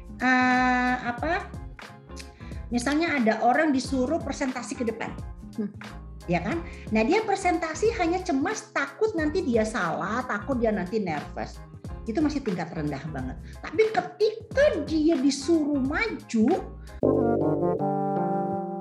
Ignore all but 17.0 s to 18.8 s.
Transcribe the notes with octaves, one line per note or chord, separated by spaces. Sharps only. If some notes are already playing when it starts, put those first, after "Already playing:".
G1 C4
C4
A#3
D3 D#3
F3
D3 G3
F3